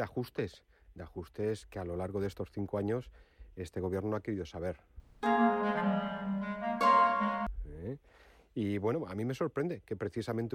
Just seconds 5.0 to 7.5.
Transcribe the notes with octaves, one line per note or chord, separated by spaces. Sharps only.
A#3 G#4 C5 F5
A#3
G#3
G#3
F3
G3
G#3
A#3
A#3 C#5 F5 C6
G#3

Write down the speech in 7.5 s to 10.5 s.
¿eh? Y bueno, a mí me sorprende que precisamente